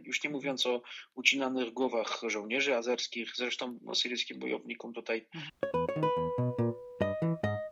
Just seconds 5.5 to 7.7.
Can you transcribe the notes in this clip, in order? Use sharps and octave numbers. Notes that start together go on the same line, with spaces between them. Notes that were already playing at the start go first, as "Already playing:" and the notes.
C#5
E2 B4
C#5
D#3
B4
E2
B2
A#2
G2 D#5
E3
G#2 D#5